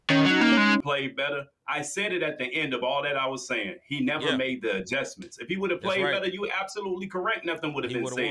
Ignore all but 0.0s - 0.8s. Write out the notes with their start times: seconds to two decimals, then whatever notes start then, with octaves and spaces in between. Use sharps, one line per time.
0.10 D#3 C#4
0.25 F#3
0.31 D#4
0.41 A#3
0.52 C#4
0.57 G#3